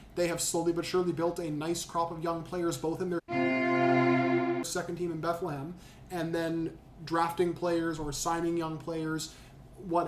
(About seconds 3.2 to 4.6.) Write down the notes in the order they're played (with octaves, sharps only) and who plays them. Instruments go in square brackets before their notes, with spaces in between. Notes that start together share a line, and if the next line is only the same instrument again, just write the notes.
[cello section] C3 F4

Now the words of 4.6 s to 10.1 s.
second team in Bethlehem, and then drafting players or signing young players, what